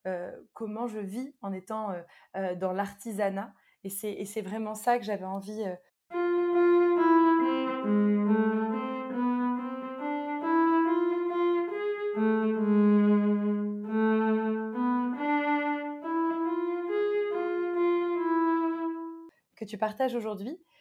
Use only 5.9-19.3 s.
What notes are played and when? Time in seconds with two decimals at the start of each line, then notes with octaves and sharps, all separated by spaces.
6.12 F4
6.54 F4
6.97 E4
7.40 C4
7.84 G#3
8.27 A3
8.71 C4
9.13 B3
9.56 C4
9.99 D4
10.42 E4
10.85 F4
11.29 F4
11.71 G#4
12.15 A3
12.58 G#3
13.87 A3
14.74 B3
15.16 D4
16.03 E4
16.45 F4
16.88 G#4
17.32 F4
17.75 F4
18.18 E4